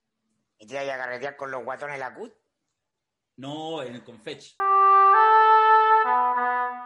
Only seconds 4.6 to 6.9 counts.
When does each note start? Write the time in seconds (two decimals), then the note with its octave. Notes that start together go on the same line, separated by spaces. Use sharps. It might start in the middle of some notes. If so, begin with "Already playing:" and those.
Already playing: G4
5.14 A4
6.05 B3
6.35 B3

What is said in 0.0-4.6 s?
¿Y te ibas a carretear con los guatones de la CUT? No, en el Confech,